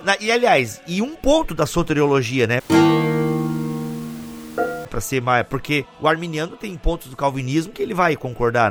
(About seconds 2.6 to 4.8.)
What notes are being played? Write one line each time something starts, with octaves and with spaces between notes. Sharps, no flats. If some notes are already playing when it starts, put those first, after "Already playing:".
D#3 A#3 B3 E4 A5
B4 F5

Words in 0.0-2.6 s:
Na, e aliás, e um ponto da soteriologia, né?